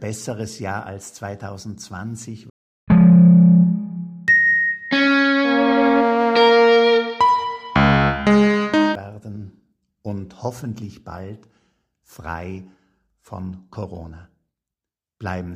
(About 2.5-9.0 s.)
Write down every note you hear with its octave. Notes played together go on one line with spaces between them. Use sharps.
F3 G#3
A#6
C#4
A#3
A#4
B5
C#2
G#3
D#4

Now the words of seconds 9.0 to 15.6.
werden und hoffentlich bald frei von Corona. Bleiben